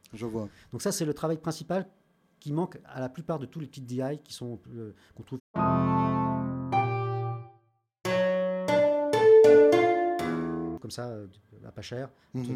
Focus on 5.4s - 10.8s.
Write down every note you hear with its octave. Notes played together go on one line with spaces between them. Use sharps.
F2 C3 G#3 A3 D#6
A#2 G4 G5
F#3
D4
A4
D4
F4
E2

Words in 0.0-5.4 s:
Je vois. Donc ça, c'est le travail principal qui manque à la plupart de tous les petites DI qui sont euh, qu'on trouve